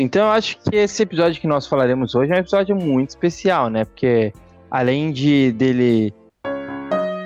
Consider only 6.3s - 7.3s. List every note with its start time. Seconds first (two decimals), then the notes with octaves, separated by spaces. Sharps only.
6.44 C#2 C#5
6.68 C#2
6.91 F#3 D#5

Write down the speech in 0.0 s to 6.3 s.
Então eu acho que esse episódio que nós falaremos hoje é um episódio muito especial, né? Porque além de dele